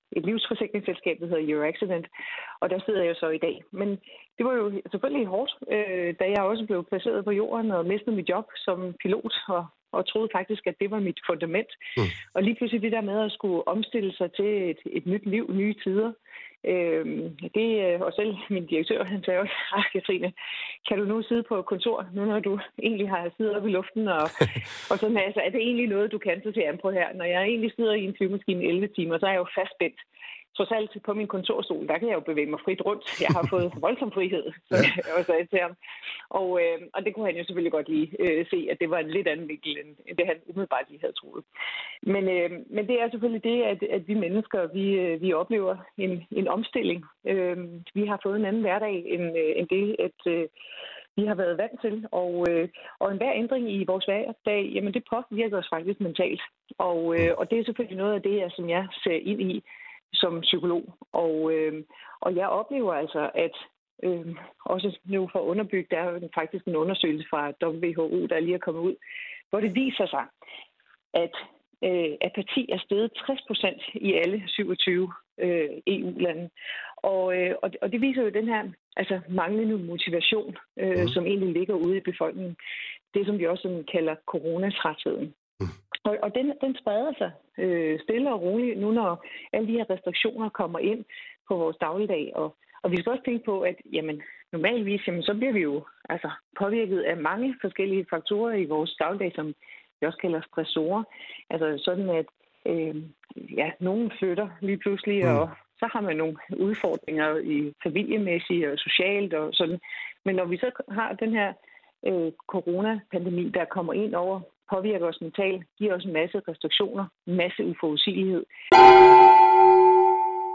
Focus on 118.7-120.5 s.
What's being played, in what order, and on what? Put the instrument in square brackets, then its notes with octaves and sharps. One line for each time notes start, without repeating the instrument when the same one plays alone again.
[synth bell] F#4 G5 A5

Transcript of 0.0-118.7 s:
et livsforsikringsselskab, der hedder Euro Accident, og der sidder jeg så i dag. Men det var jo selvfølgelig hårdt, øh, da jeg også blev placeret på jorden og mistede mit job som pilot, og og troede faktisk, at det var mit fundament. Mm. Og lige pludselig det der med at skulle omstille sig til et, et nyt liv, nye tider, øh, det, og selv min direktør, han sagde også, Katrine, kan du nu sidde på kontor, nu når du egentlig har siddet oppe i luften, og, og sådan, altså, er det egentlig noget, du kan, så til an på her. Når jeg egentlig sidder i en flyvemaskine 11 timer, så er jeg jo fastspændt trods alt på min kontorstol, der kan jeg jo bevæge mig frit rundt. Jeg har fået voldsom frihed, så ja. jeg sagde til ham. Og, øh, og det kunne han jo selvfølgelig godt lige øh, se, at det var en lidt anden vinkel, end det han umiddelbart lige havde troet. Men, øh, men det er selvfølgelig det, at, at vi mennesker, vi, øh, vi oplever en, en omstilling. Øh, vi har fået en anden hverdag, end, øh, end det, at øh, vi har været vant til. Og, øh, og enhver ændring i vores hverdag, jamen det påvirker os faktisk mentalt. Og, øh, og det er selvfølgelig noget af det, som jeg ser ind i som psykolog. Og, øh, og jeg oplever altså, at øh, også nu for underbygge, der er faktisk en undersøgelse fra WHO, der lige er kommet ud, hvor det viser sig, at øh, apati er steget 60 procent i alle 27 øh, EU-lande. Og, øh, og, og det viser jo den her altså manglende motivation, øh, mm. som egentlig ligger ude i befolkningen. Det, som vi også sådan kalder coronatrætheden. Og, og den, den spreder sig øh, stille og roligt nu, når alle de her restriktioner kommer ind på vores dagligdag. Og, og vi skal også tænke på, at jamen, normalvis jamen, så bliver vi jo altså, påvirket af mange forskellige faktorer i vores dagligdag, som vi også kalder stressorer. Altså sådan, at øh, ja, nogen flytter lige pludselig, mm. og så har man nogle udfordringer i familiemæssigt og socialt og sådan. Men når vi så har den her øh, coronapandemi, der kommer ind over påvirker os mentalt, giver os en masse restriktioner, en masse uforudsigelighed,